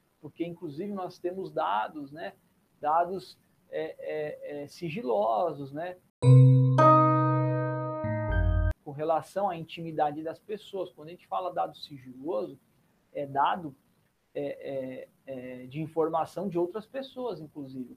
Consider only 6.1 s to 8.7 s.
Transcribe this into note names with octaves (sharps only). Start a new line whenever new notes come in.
C3 A#4 B4
D#4
A2
G1 F2 G6